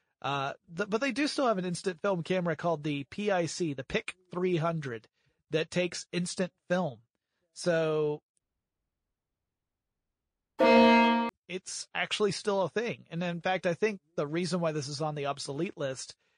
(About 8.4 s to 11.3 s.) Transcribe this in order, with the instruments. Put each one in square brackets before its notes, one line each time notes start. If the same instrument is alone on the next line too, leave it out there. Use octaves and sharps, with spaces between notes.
[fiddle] A#3 [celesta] D#4 C5 E5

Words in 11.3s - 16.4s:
it's actually still a thing. And in fact, I think the reason why this is on the obsolete list